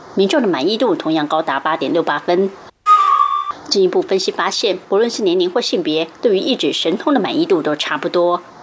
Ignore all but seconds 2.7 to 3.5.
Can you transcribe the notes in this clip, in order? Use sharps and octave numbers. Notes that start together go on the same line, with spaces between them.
D#6
D6
C#6
D6